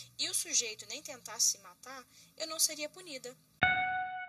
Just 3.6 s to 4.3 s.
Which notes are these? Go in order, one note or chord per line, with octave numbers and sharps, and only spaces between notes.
F#5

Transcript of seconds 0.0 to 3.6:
e o sujeito nem tentasse se matar, eu não seria punida,